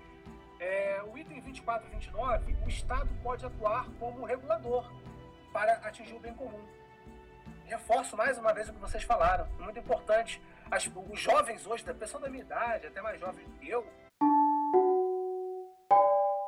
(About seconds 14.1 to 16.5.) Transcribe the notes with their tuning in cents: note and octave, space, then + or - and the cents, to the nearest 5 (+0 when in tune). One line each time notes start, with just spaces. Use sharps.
D4 +0 A5 -15 C#6 +25
F#4 +0 F#5 +15
D5 -15 G5 +45 B5 +45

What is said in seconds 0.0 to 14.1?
É, o item 24 e 29, o Estado pode atuar como regulador para atingir o bem comum. Reforço mais uma vez o que vocês falaram, muito importante as, os jovens hoje, da pessoa da minha idade, até mais jovens do que eu,